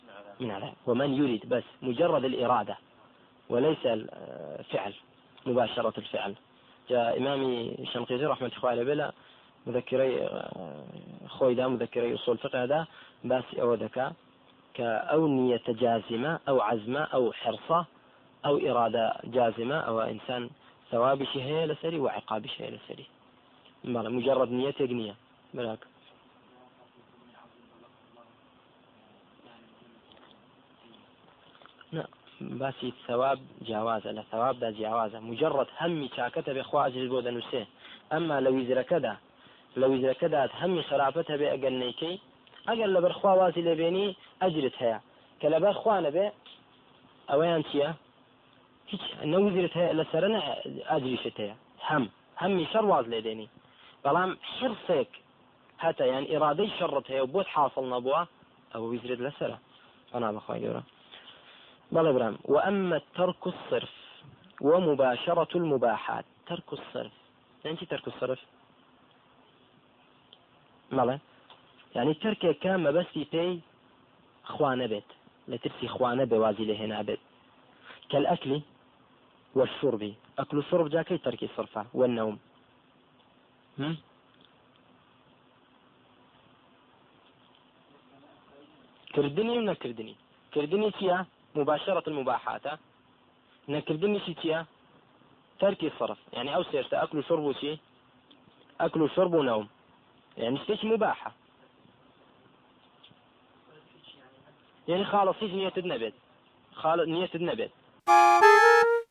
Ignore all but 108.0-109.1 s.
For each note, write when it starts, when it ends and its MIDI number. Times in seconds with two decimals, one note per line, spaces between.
108.08 108.40 65
108.08 108.37 80
108.08 108.40 86
108.41 108.60 68
108.41 108.82 69
108.41 108.82 80
108.41 108.82 81
108.61 108.96 70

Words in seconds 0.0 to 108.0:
من عذاب. ومن يريد بس مجرد الإرادة وليس الفعل مباشرة الفعل. جاء إمامي الشنقيطي رحمة الله بلا مذكري خويدا مذكري أصول فقه هذا بس أو ذكاء كأو نية جازمة أو عزمة أو حرصة ئەو ئێرادە جازمە ئەوە ئینسان سەوابشی هەیە لەسەری و عقابش هەیە لەسەری. بەڵە مجرد نیە تێک نییە. براک. باسی سەواب جیاوازە لە سەوابدا جیاوازە. مجرد هەممی چاکەتە بێ خوازل بۆ دەنووسێ. ئەمما لە ویزرەکەدا لە ویزەکەدات هەممی خراپەتە بێ ئەگەر نیکەی ئەگەر لە بەرخوازی لەبێنی ئەجرت هەیە. کە لەبەر خوانە بێ ئەوەیان چییە؟ هیچ نەوزرت هەیە لە سەرە ئاجریشت هەیە هەم هەممی شەر واز لێ دێنی. بەڵام حرسێک هەتا یان ئێرادەی شەڕت هەیە بۆت حاصل نەبووە ئەوە ویزرت لەسرە فنا بەخوای گەورە. بەڵێ برام وأما ترك الصرف ومباشرة المباحات. ترك الصرف. يعني ترك الصرف؟ مەڵێ يعني تركێک کە مەبەستی پێی خوانە بێت. لە ترسی خوانە بێوازی لە هێنا بێت. كالأكل والشرب. أكل الشرب جا كي ترك الصرفة والنوم. هم؟ كردني ونكردني كردني؟ تيا مباشرة المباحات. نكردني شي تيا ترك الصرف. يعني أو سيرت أكل وشرب وشي؟ أكل وشرب ونوم. يعني شتيش مباحة؟ يعني خالص نية النبت خالص نية النبت